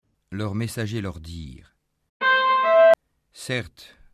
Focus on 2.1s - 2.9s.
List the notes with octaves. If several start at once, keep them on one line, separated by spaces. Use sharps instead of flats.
C5
E5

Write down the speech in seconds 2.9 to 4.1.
Certes,